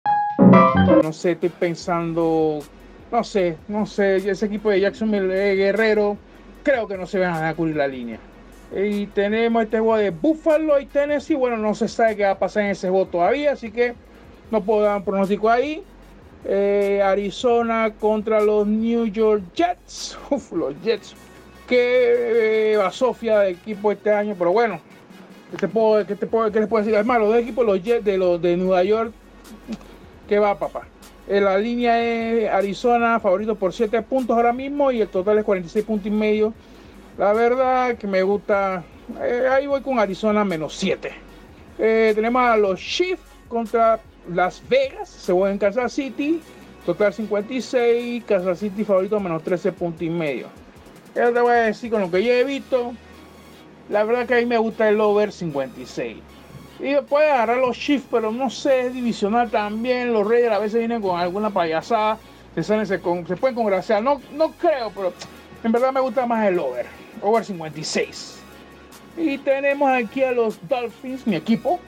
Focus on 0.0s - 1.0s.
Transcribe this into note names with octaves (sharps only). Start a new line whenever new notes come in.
G#5
C3 F#3 G#3 B3 C#4
C5 E5 B5 C6 D6
F#2 C#3 G5 G6
D#4 E4 C5 C#5